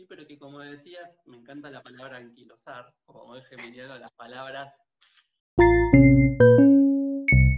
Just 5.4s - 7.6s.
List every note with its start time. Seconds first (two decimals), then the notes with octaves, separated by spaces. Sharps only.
5.58 A1 F4 A#5 A6 C7
5.93 A1 C3 C#4 C7
6.40 A#2 B4 G6
6.58 C#4
7.28 C2 C#7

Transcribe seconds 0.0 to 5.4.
Pero que como decías, me encanta la palabra anquilosar, como dije las palabras,